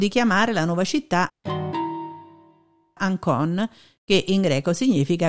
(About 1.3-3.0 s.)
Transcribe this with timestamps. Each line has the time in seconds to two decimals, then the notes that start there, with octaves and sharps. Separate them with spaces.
1.45 G2 D#3 F#4 C6
1.73 E4 A#5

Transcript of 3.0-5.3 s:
Ancon, che in greco significa